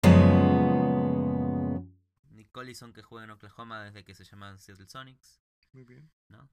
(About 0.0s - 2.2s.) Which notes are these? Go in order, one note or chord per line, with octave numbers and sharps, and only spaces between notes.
F#2 A#2 C#3 F3 G#3 B3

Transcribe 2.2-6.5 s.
Nick Collison que juega en Oklahoma desde que se llaman Seattle Sonics, Muy bien. ¿no?